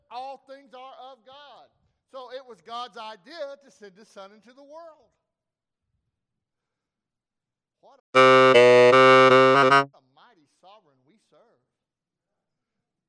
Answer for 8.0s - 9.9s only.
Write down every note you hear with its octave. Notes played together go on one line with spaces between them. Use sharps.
C3
B2
C3
C3
C#3
C3
C#3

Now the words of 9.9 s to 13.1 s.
a mighty sovereign we serve.